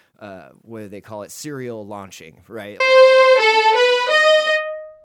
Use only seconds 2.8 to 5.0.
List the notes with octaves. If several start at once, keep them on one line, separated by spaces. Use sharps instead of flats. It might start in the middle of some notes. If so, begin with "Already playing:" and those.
Already playing: C5
A4
B4
D#5